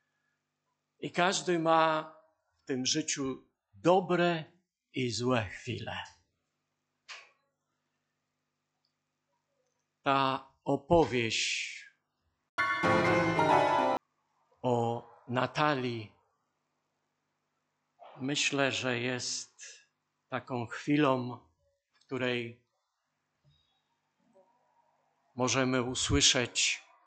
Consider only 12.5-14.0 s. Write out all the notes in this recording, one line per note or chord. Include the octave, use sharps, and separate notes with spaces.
C#6 F6 F#6 A6 C7
A#1 F2 A2 C#3 F3
E3 F#4 C5 C7
D3 D#4 G4 A#5 F6
F#4 D5 E5 G#5 A5 B5
C4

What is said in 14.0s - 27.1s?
o Natalii myślę, że jest taką chwilą, w której możemy usłyszeć: